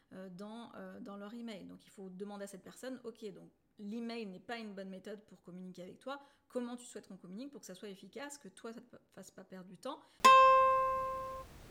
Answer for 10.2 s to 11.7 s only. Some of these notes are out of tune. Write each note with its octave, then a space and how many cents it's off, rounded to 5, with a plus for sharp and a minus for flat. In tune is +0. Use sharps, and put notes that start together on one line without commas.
C5 +10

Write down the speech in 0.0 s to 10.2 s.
euh, dans, euh, dans leur email. Donc il faut demander à cette personne, ok, donc l'email n'est pas une bonne méthode pour communiquer avec toi, comment tu souhaites qu'on communique pour que ça soit efficace, que toi ça ne te fasse pas perdre du temps